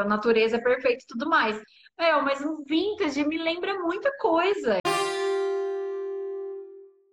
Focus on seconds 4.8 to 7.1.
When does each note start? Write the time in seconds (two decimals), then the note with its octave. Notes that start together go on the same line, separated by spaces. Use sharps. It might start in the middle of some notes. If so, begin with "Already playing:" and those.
4.85 F4 G4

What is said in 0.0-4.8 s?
natureza é perfeita e tudo mais. É, mas o vintage me lembra muita coisa,